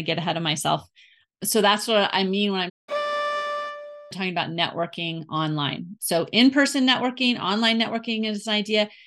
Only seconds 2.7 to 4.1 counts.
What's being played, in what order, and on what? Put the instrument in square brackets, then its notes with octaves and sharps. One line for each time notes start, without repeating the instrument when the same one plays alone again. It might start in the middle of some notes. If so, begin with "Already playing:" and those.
[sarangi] D5